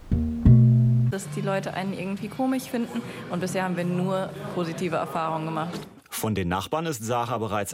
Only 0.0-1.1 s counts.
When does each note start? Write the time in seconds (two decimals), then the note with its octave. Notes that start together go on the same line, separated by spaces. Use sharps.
0.12 D#2
0.45 B2 A3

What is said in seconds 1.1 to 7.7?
dass die Leute einen irgendwie komisch finden. Und bisher haben wir nur positive Erfahrungen gemacht. Von den Nachbarn ist Sarah bereits